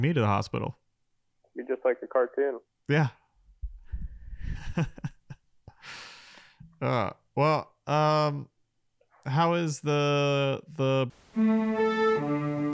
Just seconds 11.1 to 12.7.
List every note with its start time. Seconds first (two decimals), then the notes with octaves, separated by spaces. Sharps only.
11.35 A3
11.76 A4
12.23 D3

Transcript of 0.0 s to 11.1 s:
me to the hospital. you're just like the cartoon. Yeah. uh, well, um, how is the the